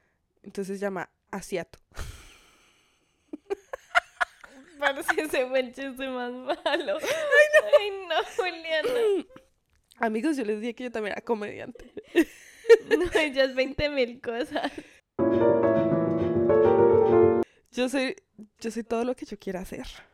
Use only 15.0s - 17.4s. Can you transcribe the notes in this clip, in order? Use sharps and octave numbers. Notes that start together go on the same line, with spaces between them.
A#2 C#4 E4
A#2
A#4 D5
A#2
A2 C#5 E5
E3
E3
A#2
A#2
A#2
A#2 A4 C#5
A#2 G4 A#4
A#2 A#4
A#2 A4
G4
A#2 F4 A4
A#2